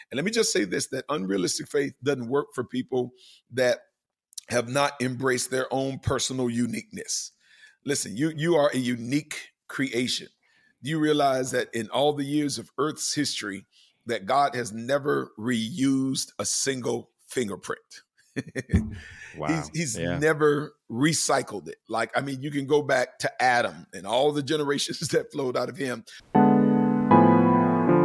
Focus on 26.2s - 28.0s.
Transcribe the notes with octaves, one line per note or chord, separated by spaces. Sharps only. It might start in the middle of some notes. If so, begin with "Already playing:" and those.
D3 G#3 B3 F#5 A5
A2 F3 B3 G#5 B5
D3 F3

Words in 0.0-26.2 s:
And let me just say this: that unrealistic faith doesn't work for people that have not embraced their own personal uniqueness. Listen, you you are a unique creation do you realize that in all the years of Earth's history, that God has never reused a single fingerprint? wow. He's, he's yeah. never recycled it. Like, I mean, you can go back to Adam and all the generations that flowed out of him.